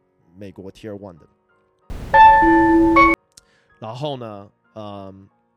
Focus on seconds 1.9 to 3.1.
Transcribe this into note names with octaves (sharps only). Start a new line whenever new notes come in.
C#5 A5 A6
E4
E4
C#5 C#6 C#7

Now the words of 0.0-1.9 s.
美国 Tier One 的。